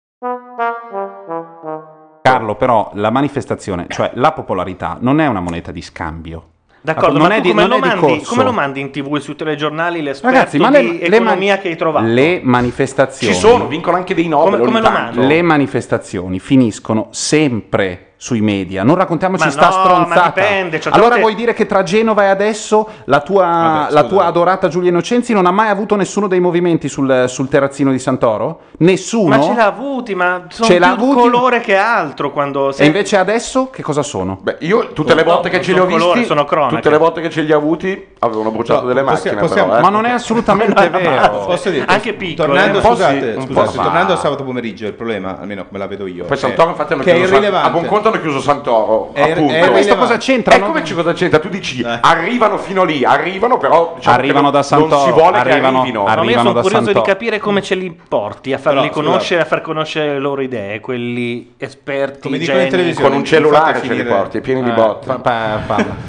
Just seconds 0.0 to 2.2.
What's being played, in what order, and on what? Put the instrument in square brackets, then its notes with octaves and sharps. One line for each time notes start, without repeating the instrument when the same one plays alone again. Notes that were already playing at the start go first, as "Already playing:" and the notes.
[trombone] B3
A#3
G3
E3
D#3